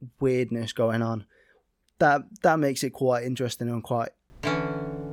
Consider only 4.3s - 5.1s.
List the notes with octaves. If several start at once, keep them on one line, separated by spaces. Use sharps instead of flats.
D3 E3 C#4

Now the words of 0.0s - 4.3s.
weirdness going on that that makes it quite interesting and quite